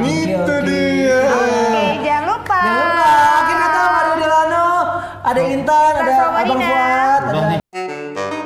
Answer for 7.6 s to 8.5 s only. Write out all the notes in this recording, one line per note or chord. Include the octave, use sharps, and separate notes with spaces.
F#3
D3
G2
D#4